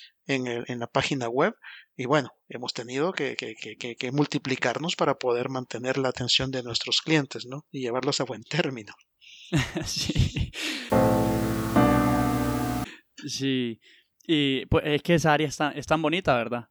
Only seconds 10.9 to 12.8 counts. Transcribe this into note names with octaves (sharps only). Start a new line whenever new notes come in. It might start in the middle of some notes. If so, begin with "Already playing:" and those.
B1 A2 E3 C4
C2 B2 D4